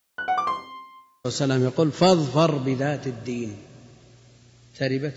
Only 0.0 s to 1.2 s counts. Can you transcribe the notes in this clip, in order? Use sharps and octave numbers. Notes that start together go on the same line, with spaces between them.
F#6
F#5
D6
C6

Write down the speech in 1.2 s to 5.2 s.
والسلام يقول فاظفر بذات الدين. تربت